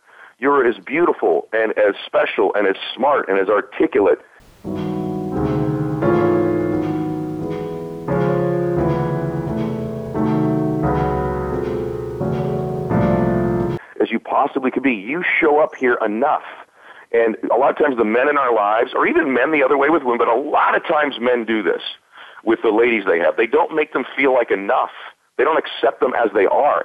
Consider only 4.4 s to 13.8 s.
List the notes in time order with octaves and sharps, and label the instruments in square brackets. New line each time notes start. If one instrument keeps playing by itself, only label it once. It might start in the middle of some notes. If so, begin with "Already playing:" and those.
[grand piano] G2 D#3 F#3 B3 E4
D2 C3 D#3 G#3 C4
G#2 E3 A3 C#4 F4
D#3 F#3 B3
E3 G#3 B3
C#3 F3 G#3 C#4
D2 C#3 E3 G#3 B3
E2 C3 E3 A3
C3 D#3 F#3 A3
C#2 C#3 F#3 B3
B2 G#3 C4 F4 A4
E2 C#3 F#3 A3 C#4
C2 A#2 F3 A3 D4
C#3 E3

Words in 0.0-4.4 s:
You're as beautiful and as special and as smart and as articulate